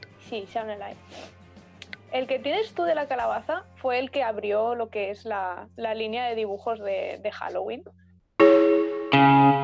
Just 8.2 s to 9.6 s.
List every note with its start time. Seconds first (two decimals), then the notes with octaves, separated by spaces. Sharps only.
8.40 E4 G#4 C#5
9.13 C#3